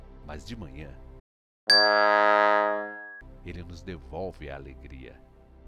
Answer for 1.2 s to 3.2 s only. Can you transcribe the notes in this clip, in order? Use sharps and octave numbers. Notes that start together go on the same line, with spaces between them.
G#2 G#6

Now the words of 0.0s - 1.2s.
mas de manhã